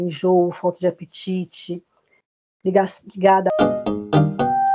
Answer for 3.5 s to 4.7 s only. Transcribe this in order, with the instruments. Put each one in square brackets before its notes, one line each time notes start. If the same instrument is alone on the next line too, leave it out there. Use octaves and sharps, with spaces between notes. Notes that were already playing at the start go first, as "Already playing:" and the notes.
Already playing: [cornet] D#5
[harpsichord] B2 G#3 D4 F4
G#2
D#3 G3 D4 F4
[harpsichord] B2 [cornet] G5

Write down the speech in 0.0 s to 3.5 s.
enjoo, falta de apetite, ligada